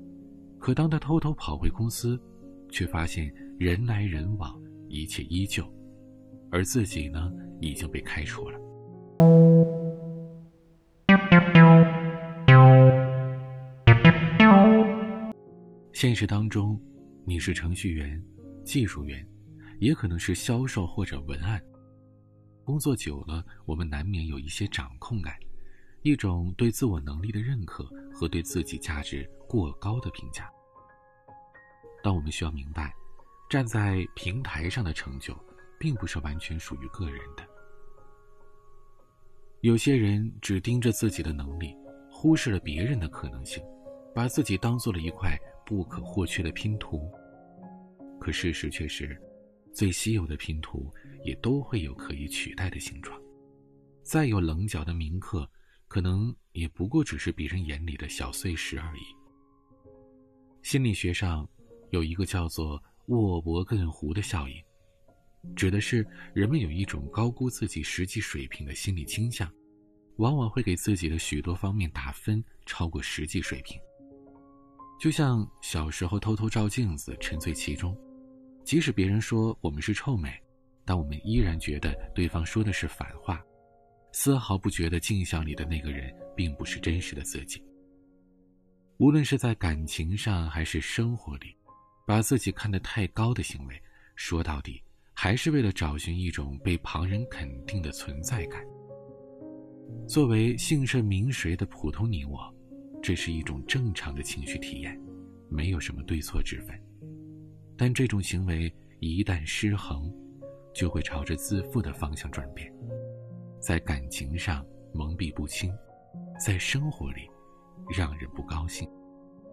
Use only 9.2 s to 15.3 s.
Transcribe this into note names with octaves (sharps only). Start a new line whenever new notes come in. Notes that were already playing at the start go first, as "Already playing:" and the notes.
Already playing: E3
G3
F3
E3
C3
A#2
E3
A3
G3
A3